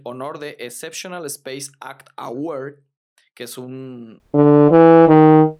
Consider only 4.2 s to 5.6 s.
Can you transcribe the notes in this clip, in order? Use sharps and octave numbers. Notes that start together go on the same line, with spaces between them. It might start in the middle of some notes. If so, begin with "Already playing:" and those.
D3
E3
D#3